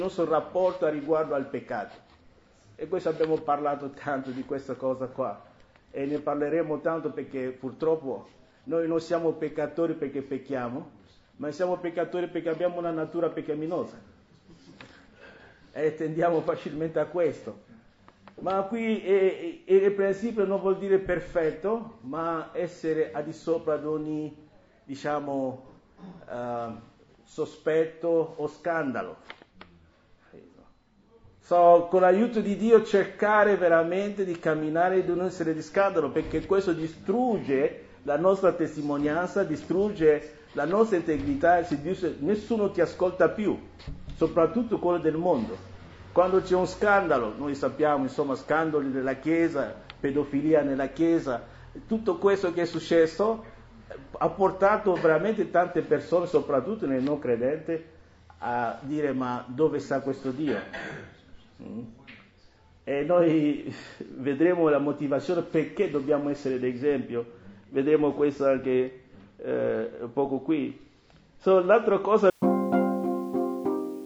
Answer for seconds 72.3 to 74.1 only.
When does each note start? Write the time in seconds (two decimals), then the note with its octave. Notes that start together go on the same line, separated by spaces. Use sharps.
72.42 G3 C4 F4
72.72 G3 C4 F4 F5
73.04 C4 F4
73.33 C4 F4 G4
73.65 C4 D#4 G4